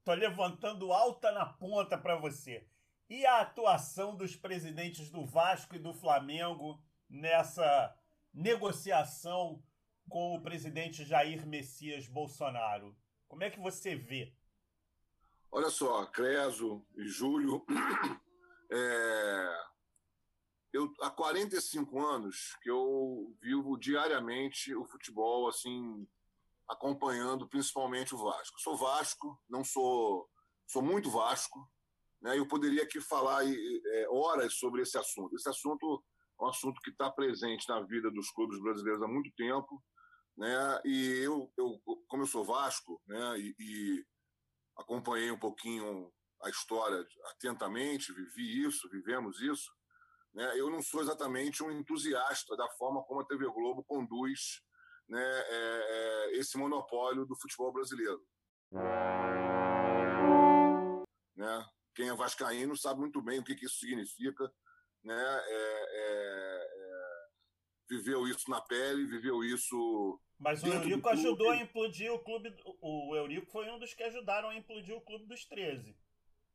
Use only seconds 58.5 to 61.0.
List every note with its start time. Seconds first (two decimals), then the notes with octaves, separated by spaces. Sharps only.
58.74 F#2 A#2
60.19 F#3 D4 F#4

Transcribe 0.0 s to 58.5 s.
Tô levantando alta na ponta para você. E a atuação dos presidentes do Vasco e do Flamengo nessa negociação com o presidente Jair Messias Bolsonaro? Como é que você vê? Olha só, Creso e Júlio, é... eu há 45 anos que eu vivo diariamente o futebol assim acompanhando principalmente o Vasco. Sou Vasco, não sou sou muito Vasco, né? Eu poderia aqui falar é, horas sobre esse assunto. Esse assunto é um assunto que está presente na vida dos clubes brasileiros há muito tempo. Né? E eu, eu como eu sou Vasco né? e, e acompanhei um pouquinho a história atentamente, vivi isso, vivemos isso. Né? Eu não sou exatamente um entusiasta da forma como a TV Globo conduz né, é, é, esse monopólio do futebol brasileiro.